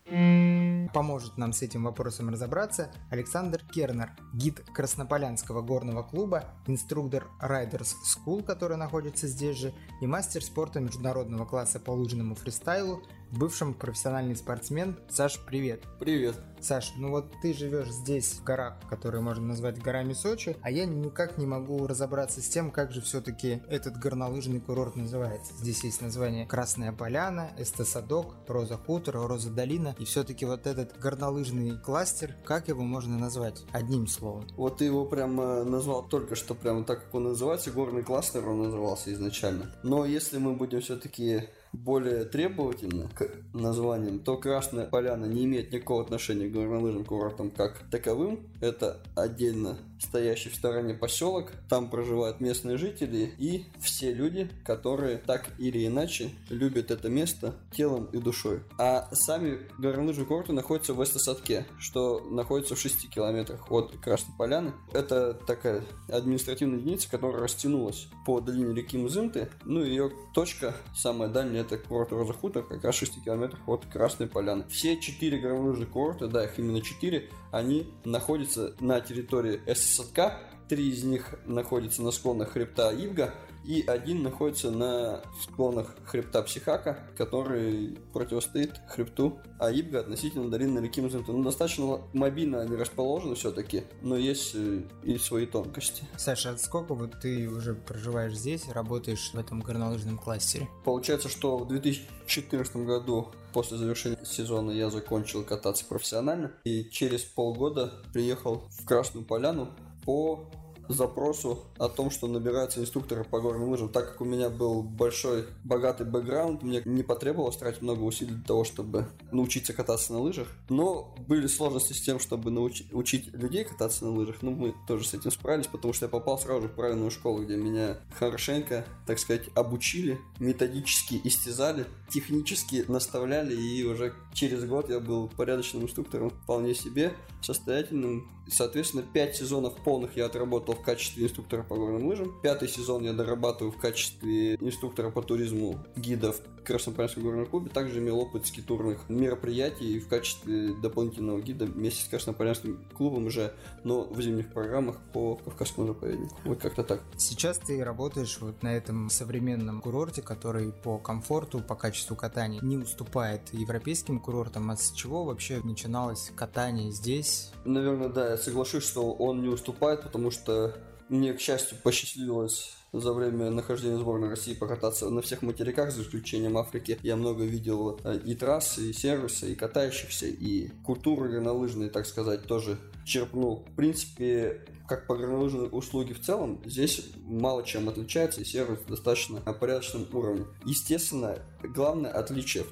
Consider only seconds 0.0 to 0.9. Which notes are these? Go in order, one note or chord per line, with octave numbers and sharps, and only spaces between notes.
F3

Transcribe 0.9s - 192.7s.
поможет нам с этим вопросом разобраться Александр Кернер, гид Краснополянского горного клуба клуба, инструктор Riders School, который находится здесь же, и мастер спорта международного класса по лыжному фристайлу бывшим профессиональный спортсмен. Саш, привет. Привет. Саш, ну вот ты живешь здесь, в горах, которые можно назвать горами Сочи, а я никак не могу разобраться с тем, как же все-таки этот горнолыжный курорт называется. Здесь есть название Красная Поляна, Эстесадок, Роза Хутор, Роза Долина, и все-таки вот этот горнолыжный кластер, как его можно назвать? Одним словом. Вот ты его прямо назвал только что, прямо так, как он называется, горный кластер он назывался изначально. Но если мы будем все-таки более требовательны к названиям, то Красная Поляна не имеет никакого отношения к горнолыжным курортам как таковым. Это отдельно стоящий в стороне поселок. Там проживают местные жители и все люди, которые так или иначе любят это место телом и душой. А сами горнолыжные курорты находятся в Эстосадке, что находится в 6 километрах от Красной Поляны. Это такая административная единица, которая растянулась по долине реки Мзымты. Ну, ее точка, самая дальняя, это курорт Роза Хутор, как раз 6 километрах от Красной Поляны. Все четыре горнолыжных курорта, да, их именно четыре, они находятся на территории СССР. Три из них находятся на склонах хребта Ивга, и один находится на склонах хребта Психака, который противостоит хребту Аибга относительно долины реки Мзымта. Ну, достаточно мобильно они расположены все-таки, но есть э, и свои тонкости. Саша, а сколько вот ты уже проживаешь здесь, работаешь в этом горнолыжном кластере? Получается, что в 2014 году после завершения сезона я закончил кататься профессионально и через полгода приехал в Красную Поляну по запросу о том, что набираются инструкторы по горным лыжам. Так как у меня был большой, богатый бэкграунд, мне не потребовалось тратить много усилий для того, чтобы научиться кататься на лыжах. Но были сложности с тем, чтобы научить учить людей кататься на лыжах. Ну, мы тоже с этим справились, потому что я попал сразу же в правильную школу, где меня хорошенько, так сказать, обучили, методически истязали, технически наставляли, и уже через год я был порядочным инструктором вполне себе, состоятельным. Соответственно, 5 сезонов полных я отработал в качестве инструктора по горным лыжам. Пятый сезон я дорабатываю в качестве инструктора по туризму гидов в Краснопольском горном клубе. Также имел опыт скитурных мероприятий в качестве дополнительного гида вместе с Краснополянским клубом уже, но в зимних программах по Кавказскому заповеднику. Вот как-то так. Сейчас ты работаешь вот на этом современном курорте, который по комфорту, по качеству катания не уступает европейским курортам. А с чего вообще начиналось катание здесь? Наверное, да, я соглашусь, что он не уступает, потому что мне, к счастью, посчастливилось за время нахождения сборной России покататься на всех материках, за исключением Африки. Я много видел э, и трассы, и сервисы, и катающихся, и культуры горнолыжные, так сказать, тоже черпнул. В принципе, как по горнолыжной услуги в целом, здесь мало чем отличается, и сервис достаточно на порядочном уровне. Естественно, главное отличие в